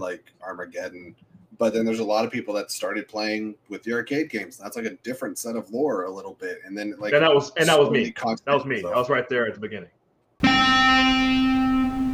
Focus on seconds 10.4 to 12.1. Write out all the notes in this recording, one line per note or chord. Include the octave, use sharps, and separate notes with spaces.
C4 G5